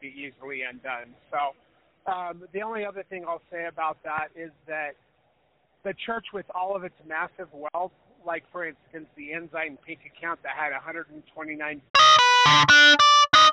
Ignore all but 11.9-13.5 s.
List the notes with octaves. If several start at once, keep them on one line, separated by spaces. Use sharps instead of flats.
C#5 D#5
B4
D3
D4
D5
D4 D#5